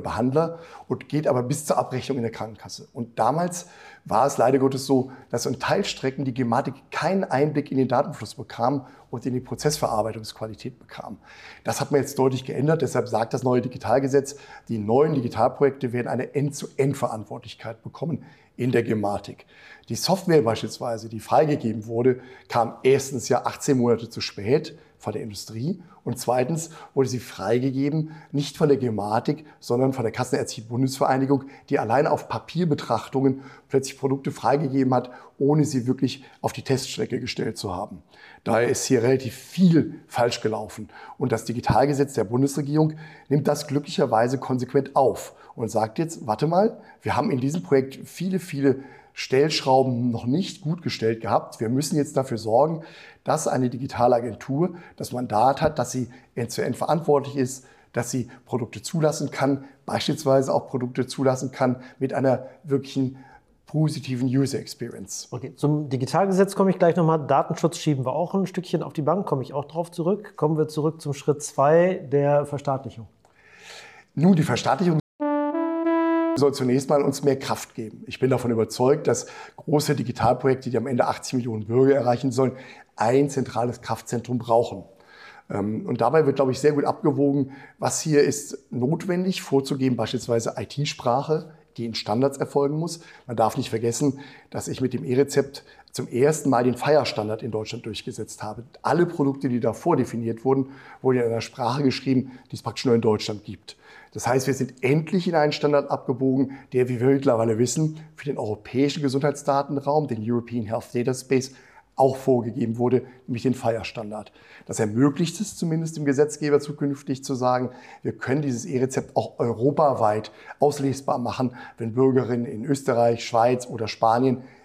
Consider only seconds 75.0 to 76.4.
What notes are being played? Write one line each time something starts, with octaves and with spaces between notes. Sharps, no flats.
D4
E4
E4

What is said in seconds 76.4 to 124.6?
soll zunächst mal uns mehr Kraft geben. Ich bin davon überzeugt, dass große Digitalprojekte, die am Ende 80 Millionen Bürger erreichen sollen, ein zentrales Kraftzentrum brauchen. Ähm, und dabei wird, glaube ich, sehr gut abgewogen, was hier ist notwendig vorzugeben, beispielsweise IT-Sprache, die in Standards erfolgen muss. Man darf nicht vergessen, dass ich mit dem E-Rezept zum ersten Mal den Feierstandard in Deutschland durchgesetzt habe. Alle Produkte, die davor definiert wurden, wurden in einer Sprache geschrieben, die es praktisch nur in Deutschland gibt. Das heißt, wir sind endlich in einen Standard abgebogen, der, wie wir mittlerweile wissen, für den europäischen Gesundheitsdatenraum, den European Health Data Space, auch vorgegeben wurde, nämlich den Feierstandard. Das ermöglicht es zumindest dem Gesetzgeber zukünftig zu sagen, wir können dieses E-Rezept auch europaweit auslesbar machen, wenn Bürgerinnen in Österreich, Schweiz oder Spanien